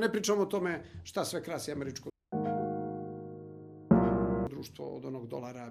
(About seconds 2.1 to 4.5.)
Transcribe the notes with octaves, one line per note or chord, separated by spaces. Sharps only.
G#2 D#3 A#3 F#5
F5
F#4 F#5
C2 A#2 F#3 A#3